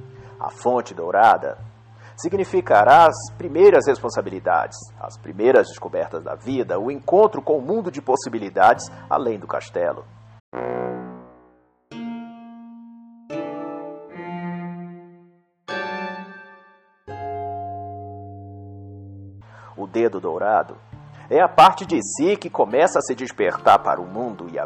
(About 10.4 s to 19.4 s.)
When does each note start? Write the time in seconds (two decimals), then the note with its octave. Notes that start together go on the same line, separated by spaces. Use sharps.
10.53 B1
11.91 A#3
13.30 E3 D4 A4
14.10 F3
15.68 F#3 G3 G4 A5 D6 G6 G#6
17.08 G2 G#4 C5 F5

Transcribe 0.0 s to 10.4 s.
A fonte dourada significará as primeiras responsabilidades, as primeiras descobertas da vida, o encontro com o mundo de possibilidades além do castelo.